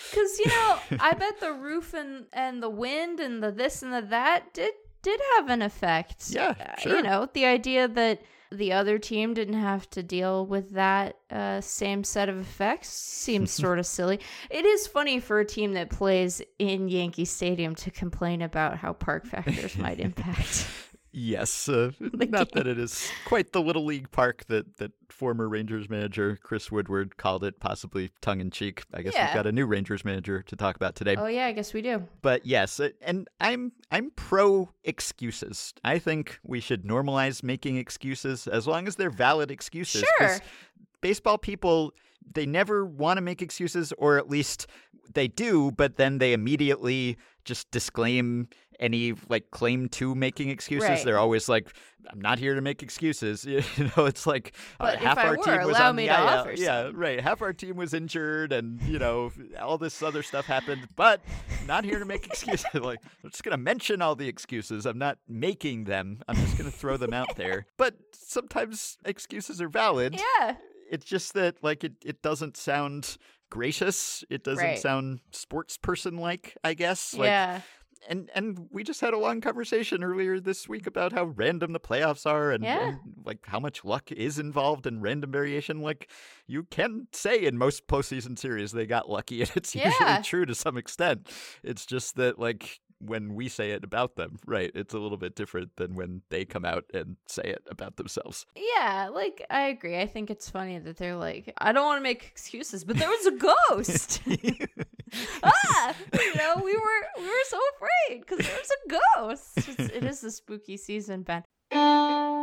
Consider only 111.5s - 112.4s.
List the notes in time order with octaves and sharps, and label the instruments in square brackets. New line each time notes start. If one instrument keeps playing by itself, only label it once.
[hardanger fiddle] D4